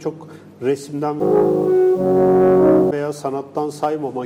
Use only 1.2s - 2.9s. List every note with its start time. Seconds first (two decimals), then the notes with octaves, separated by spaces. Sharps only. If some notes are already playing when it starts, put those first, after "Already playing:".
Already playing: G#2 D#3 F#3
1.31 G#4
1.64 F#4
1.96 D#2 C#3 F#3
2.60 D#4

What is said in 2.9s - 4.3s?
veya sanattan saymama